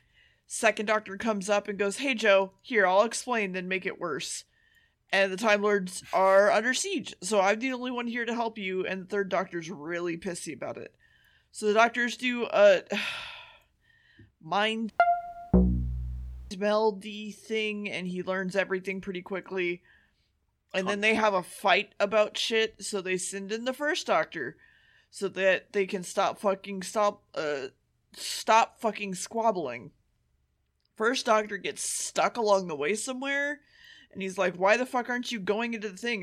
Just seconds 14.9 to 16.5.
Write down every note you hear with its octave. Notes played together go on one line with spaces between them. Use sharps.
F5
B1